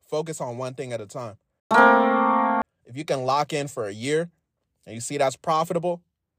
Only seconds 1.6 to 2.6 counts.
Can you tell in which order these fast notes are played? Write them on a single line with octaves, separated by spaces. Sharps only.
A3 A#3 C4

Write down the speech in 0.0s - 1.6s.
Focus on one thing at a time.